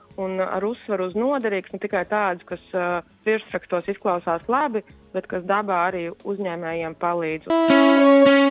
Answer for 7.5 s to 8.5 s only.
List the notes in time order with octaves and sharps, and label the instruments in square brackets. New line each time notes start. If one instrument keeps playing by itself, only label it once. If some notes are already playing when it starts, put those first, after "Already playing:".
Already playing: [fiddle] E4
[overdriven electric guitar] C#4
[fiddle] C#5
[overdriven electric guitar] C#4